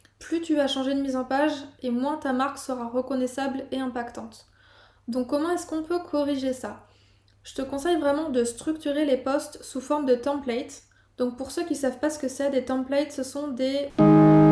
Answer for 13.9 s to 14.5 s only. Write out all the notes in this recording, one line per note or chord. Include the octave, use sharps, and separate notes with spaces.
D#3 G#3 D#4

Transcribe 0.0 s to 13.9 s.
Plus tu vas changer de mise en page et moins ta marque sera reconnaissable et impactante. Donc comment est-ce qu'on peut corriger ça? Je te conseille vraiment de structurer les posts sous forme de template. Donc pour ceux qui ne savent pas ce que c'est, des templates, ce sont des